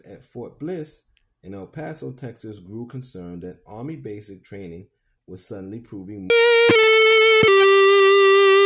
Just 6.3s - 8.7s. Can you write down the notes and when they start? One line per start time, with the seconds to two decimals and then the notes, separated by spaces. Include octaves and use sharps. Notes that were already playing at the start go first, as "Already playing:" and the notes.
Already playing: A#4
6.71 A#4
6.75 A4
7.43 A4
7.48 G4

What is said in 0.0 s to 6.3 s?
at Fort Bliss in El Paso, Texas, grew concerned that Army basic training was suddenly proving